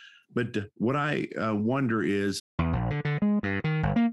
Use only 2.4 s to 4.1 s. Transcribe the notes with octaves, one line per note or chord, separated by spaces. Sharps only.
E2
A#1
D3
D3
G#3
G2
D#3
G1
A#3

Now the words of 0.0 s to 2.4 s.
but what i uh, wonder is